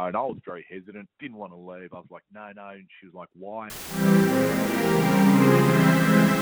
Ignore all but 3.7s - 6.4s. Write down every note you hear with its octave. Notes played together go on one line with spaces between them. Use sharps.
E3 G3 C4 G4
A#2 G#3 C4
E3 A#3 G4 A#4
C#3 G3 C4
C#3 F3 G#3 C4 G#4 C5
E3 G3 C4 C5 E5
E3 G#3 C4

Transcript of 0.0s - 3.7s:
And I was very hesitant, didn't want to leave. I was like, no, no. And she was like, why?